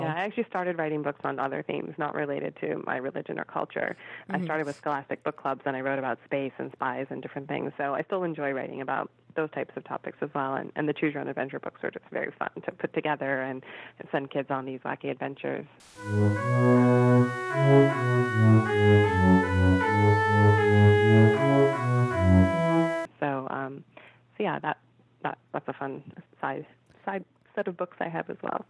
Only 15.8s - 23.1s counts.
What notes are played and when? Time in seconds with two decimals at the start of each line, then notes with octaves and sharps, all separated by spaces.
15.98 G#2 B4
16.36 B2 C#5
16.75 F#4
17.13 F#4
17.51 C#3 E4
17.90 B2 F#4
18.27 A2
18.66 G#2 G#4
19.04 F#2 A4
19.43 F#2 B4
19.81 G#2 A4
20.19 G#2
20.57 G#2 G#4
20.96 A2
21.33 C#3 E4
21.72 B2 F#4
22.11 F#2 E4
22.49 E3